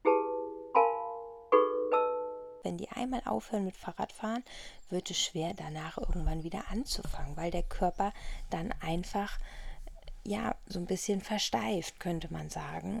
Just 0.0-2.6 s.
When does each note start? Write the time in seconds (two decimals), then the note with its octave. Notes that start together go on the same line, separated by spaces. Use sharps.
0.05 E4 G4 G#4 B4 A5
0.75 A#4 F5 G#5 A5 B5 C6
1.52 D#4 F#4 G#4 A4 B4 C#6
1.92 B4 D#5 A5 E6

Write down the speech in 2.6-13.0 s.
Wenn die einmal aufhören mit Fahrradfahren, wird es schwer, danach irgendwann wieder anzufangen, weil der Körper dann einfach, ja, so ein bisschen versteift, könnte man sagen.